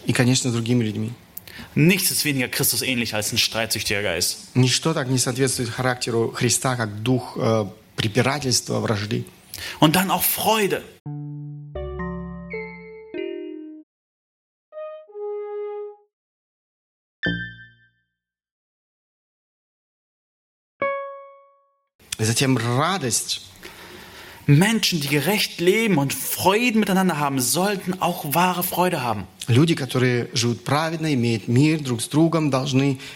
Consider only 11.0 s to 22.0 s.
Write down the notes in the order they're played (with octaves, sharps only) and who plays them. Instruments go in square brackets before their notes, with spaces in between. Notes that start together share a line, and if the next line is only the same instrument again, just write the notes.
[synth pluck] D3
C#2 F#4 D5
[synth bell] F3 C6 A#6
[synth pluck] A4 C7 C#7
[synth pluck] D#4 [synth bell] F4 G4
[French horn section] D#5
G#4
[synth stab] A#1 G6 A6
[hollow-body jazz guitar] C#5